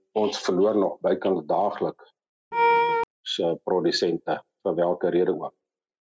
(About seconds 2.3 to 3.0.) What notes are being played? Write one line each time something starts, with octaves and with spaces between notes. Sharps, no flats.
A#4